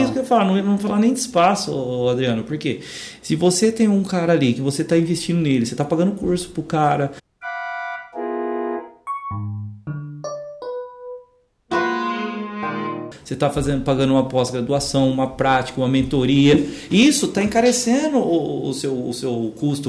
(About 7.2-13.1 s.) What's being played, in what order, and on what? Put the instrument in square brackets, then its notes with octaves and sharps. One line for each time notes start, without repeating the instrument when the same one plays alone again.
[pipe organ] F5 F#5 B5 D6
B3 E4 F4 G#4 A#4
[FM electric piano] C#6
G#2
D3
D5
B4
[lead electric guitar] G#3 [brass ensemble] A#3 [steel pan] F4 F#5 [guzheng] F#4 B4 C5
[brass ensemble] A#2 D#3 [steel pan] A#4 D5 G5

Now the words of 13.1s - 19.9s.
você está fazendo, pagando uma pós-graduação, uma prática, uma mentoria, isso está encarecendo o, o seu, o seu custo